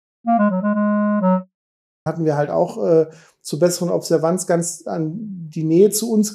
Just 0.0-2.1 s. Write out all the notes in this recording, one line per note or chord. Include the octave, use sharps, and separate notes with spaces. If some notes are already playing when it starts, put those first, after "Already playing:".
A#3
G#3
F#3
G#3
G#3
F#3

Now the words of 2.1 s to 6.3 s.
hatten wir halt auch äh, zur besseren Observanz ganz an die Nähe zu uns